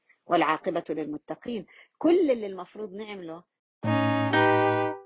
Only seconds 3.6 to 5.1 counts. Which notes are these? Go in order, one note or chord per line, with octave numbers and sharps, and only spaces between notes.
A2 C#4 D#4
D#4 G4 B4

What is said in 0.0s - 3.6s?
والعاقبة للمتقين كل اللي المفروض نعمله